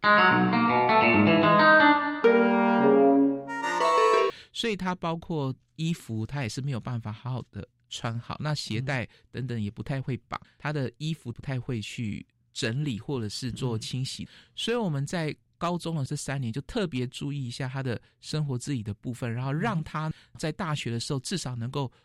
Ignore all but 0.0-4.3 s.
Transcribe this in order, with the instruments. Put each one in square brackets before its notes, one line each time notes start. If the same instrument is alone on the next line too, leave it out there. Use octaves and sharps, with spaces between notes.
[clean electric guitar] G#3
F#3
B1
A#3
B2
A3
A#2
G#2
E3
G#3
D#4
D4
[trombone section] G3 A#3 [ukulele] A#4
[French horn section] C#3
[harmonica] A#4
F3 D4 A#5
[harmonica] E4 A#5 C#6 [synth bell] B4 E5
[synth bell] A4
G4 A#4